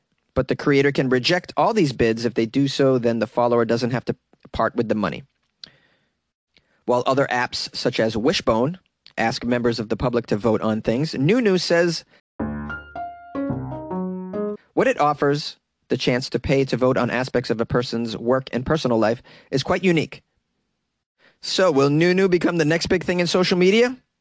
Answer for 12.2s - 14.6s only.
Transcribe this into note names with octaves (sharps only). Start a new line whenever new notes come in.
D2
F6
F5
C#4
C2
D#4
F#3
G#3